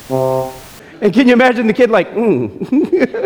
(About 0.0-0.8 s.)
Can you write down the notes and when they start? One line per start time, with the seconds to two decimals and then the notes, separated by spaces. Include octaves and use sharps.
0.10 C3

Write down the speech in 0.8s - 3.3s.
And can you imagine the kid, like, mm,